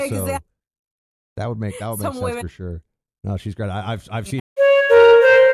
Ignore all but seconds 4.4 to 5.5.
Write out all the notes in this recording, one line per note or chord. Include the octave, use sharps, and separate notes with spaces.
C#5
A#4
C5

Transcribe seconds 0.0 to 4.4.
Exactly. That would make that would make sense women. for sure. No, she's great. I, have I've seen.